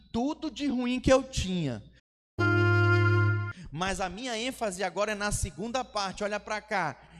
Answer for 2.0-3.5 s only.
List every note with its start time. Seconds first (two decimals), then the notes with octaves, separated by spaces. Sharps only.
2.38 G#2 F4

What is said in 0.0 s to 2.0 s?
tudo de ruim que eu tinha.